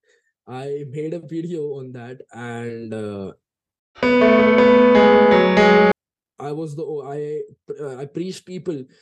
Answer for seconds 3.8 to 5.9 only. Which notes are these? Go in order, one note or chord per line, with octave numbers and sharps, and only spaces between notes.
B3
A3
A3
B3
G#3
F#3
G#3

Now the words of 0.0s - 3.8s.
I made a video on that and uh,